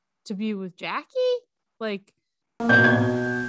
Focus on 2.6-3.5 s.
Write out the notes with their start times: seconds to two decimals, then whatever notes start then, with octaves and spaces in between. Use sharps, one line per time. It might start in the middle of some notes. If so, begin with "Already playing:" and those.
Already playing: A#3
2.69 B2 G6
2.84 G#6
2.92 B2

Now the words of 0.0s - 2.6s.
to be with Jackie? Like,